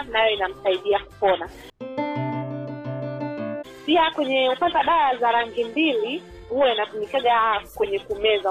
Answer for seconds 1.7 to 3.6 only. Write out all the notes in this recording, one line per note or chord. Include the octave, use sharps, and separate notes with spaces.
C4
D4
C3
C3
D4
D4
C3
D4
D4
A2